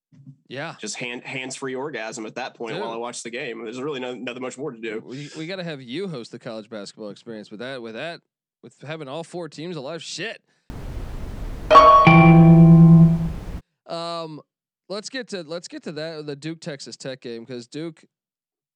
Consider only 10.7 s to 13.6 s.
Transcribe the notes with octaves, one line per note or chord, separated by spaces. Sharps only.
D#5 E5 C#6
E3 F3 G5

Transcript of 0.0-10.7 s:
yeah, just hand hands free orgasm at that point Dude. while I watch the game. There's really no, nothing much more to do. we we got to have you host the college basketball experience with that with that with having all four teams alive. Shit.